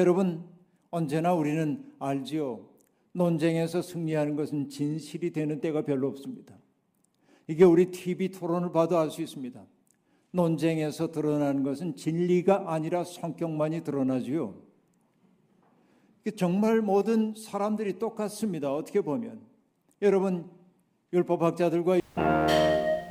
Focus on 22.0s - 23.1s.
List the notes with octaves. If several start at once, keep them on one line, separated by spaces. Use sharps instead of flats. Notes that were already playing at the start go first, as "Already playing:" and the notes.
D#2 F3 F5 A5
D#5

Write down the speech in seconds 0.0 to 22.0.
여러분, 언제나 우리는 알지요. 논쟁에서 승리하는 것은 진실이 되는 때가 별로 없습니다. 이게 우리 TV 토론을 봐도 알수 있습니다. 논쟁에서 드러나는 것은 진리가 아니라 성격만이 드러나지요. 정말 모든 사람들이 똑같습니다. 어떻게 보면. 여러분, 율법학자들과